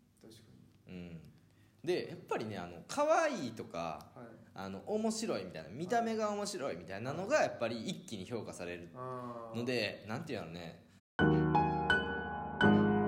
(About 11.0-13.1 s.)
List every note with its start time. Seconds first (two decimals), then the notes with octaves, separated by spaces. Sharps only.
11.19 D#2 D#3 F#3 F#6
11.55 G#5
11.90 F#6
12.61 G#1 G#2 F3 G#3 F#6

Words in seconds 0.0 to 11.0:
確かうん、でやっぱりねあの可愛いとかにはい。あの面白いみたいな見た目が面白いみたいなのがやっぱり一気に評価されるのでなんていうのね